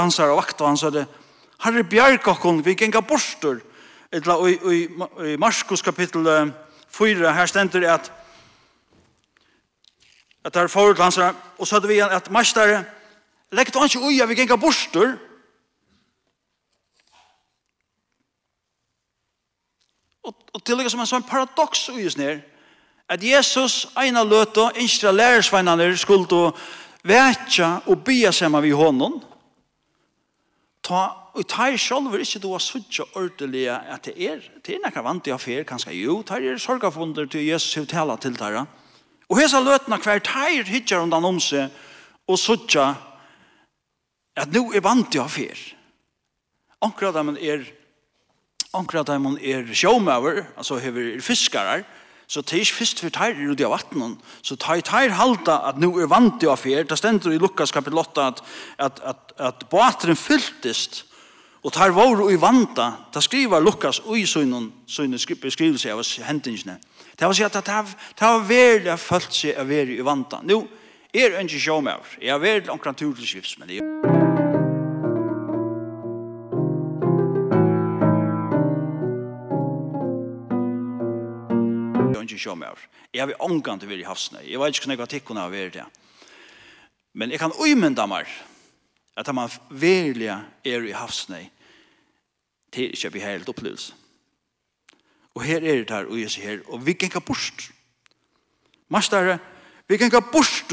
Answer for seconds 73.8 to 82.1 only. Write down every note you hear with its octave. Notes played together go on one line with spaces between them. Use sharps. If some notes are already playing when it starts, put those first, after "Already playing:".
Already playing: D#4
C3 E3 D4
E4
D#4
D4
C3 D#3 D#4
A#2 D#4
E4
D#4
D#4
A#2 E4
A#2
C3 D#3 F4
C3 E3 F4
G4
G4
A2 E3 F#4
A2 E3 D#4
C3 D#3 D4
B2
C3 D#3 C#4
C#4
A#2 C4
A#2 B3
A#2
A#2 A#3
B3
C3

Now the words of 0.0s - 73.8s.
hans her og vakta hans herre, herre bjergakon, vi genga borster. Etla, og, i, i, i Marskos kapittel 4, her stender at at herre for til hans her, og så hadde vi at Marskos, legg du ikke uja, vi genga borster, Og, og til som en sånn paradoks i oss ned, at Jesus eina løte, ikke lærersveinene skulle vetja og bya sammen vi hånden, ta, og ta er selv ikke du har suttje ordelig at det er, det er nekka vant i affær, kanskje jo, ta er sorgafunder til Jesus og tala til dere. Og hesa løtene hver ta er hitjar undan om seg, og suttje at nå er vant i affær. Akkurat dem er Anker at man er sjåmøver, altså hever fiskare, så det er ikke først for teir ut av vattnen, så teir, teir halda at nu er vant i affær, det stender i Lukas kapitel 8 at, at, at, at båteren fylltist, og teir var i vanta, da skriver Lukas ui sønnen, sønnen beskrivelse av hendingene. Det var å si at det var veldig følt seg å være i vanta. Nå, Jeg er ikke sjåmøver. Jeg har vært omkring turtelskips, men jeg